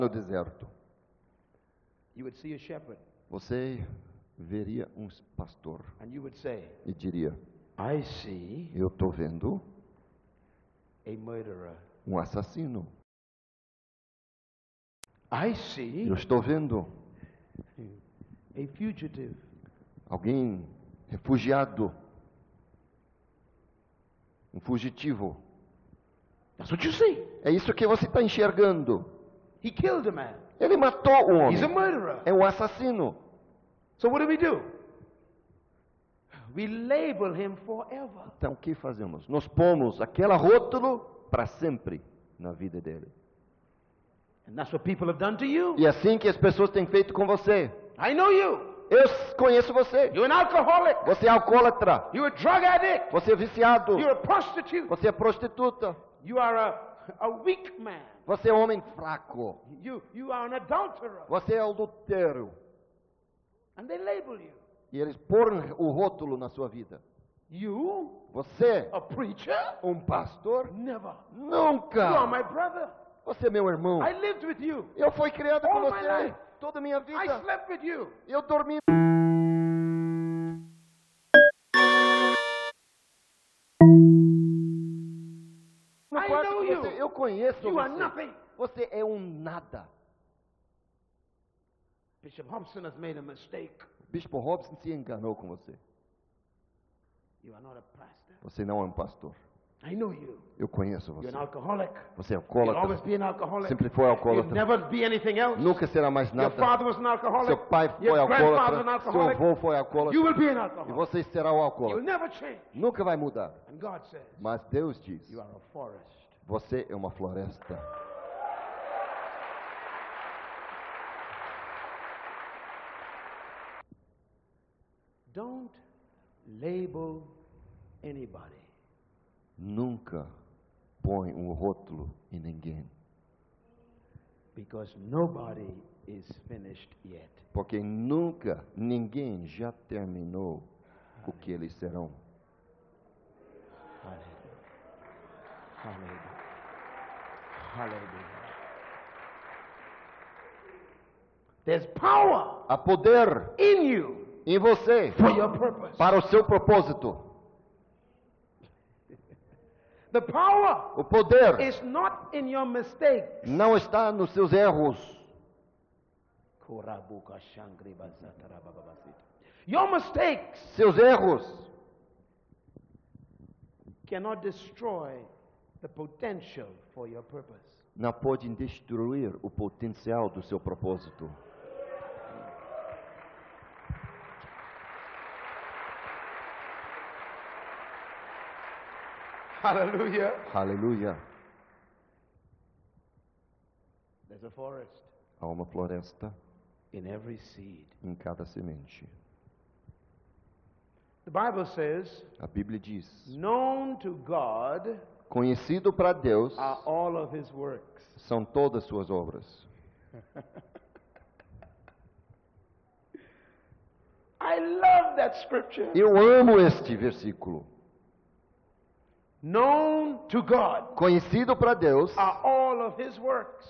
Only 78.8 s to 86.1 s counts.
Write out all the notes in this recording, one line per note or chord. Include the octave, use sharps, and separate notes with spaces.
E3
D5
B3 F#4 A#4 C5 D5 C#6 A6
E3 E4